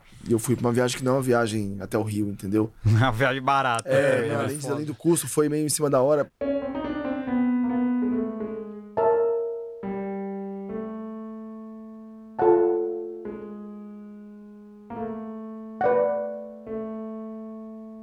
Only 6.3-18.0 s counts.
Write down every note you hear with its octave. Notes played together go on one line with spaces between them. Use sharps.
C#4
C4
D#4
D4
C4
B3
A#3
B3
G#3
A3
G#3
A#4 C#5 E5 A5
G3
A3
F4 A4 C#5 F#5 A5
G#3
A#3
A3
B4 D5 F#5
A3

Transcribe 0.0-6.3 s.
e eu fui pra uma viagem que não é uma viagem até o Rio, entendeu? Uma viagem barata. É, É, além, foda. além do custo, foi meio em cima da hora.